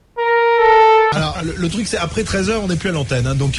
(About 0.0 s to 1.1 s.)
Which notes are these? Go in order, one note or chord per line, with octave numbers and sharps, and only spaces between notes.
A#4
A4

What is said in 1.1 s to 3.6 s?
Alors, le, truc c'est après 13h, on n'est plus à l'antenne, hein, donc.